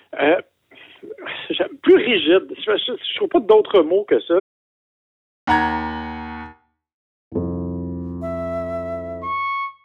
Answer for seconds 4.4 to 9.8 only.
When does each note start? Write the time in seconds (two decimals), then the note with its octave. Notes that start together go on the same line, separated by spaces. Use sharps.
5.47 D#2 F#5 A#5 G#6
7.32 C2 F2
8.22 E5
9.23 C#6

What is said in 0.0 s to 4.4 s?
euh, plus rigide. Je, ne trouve pas d'autres mots que ça.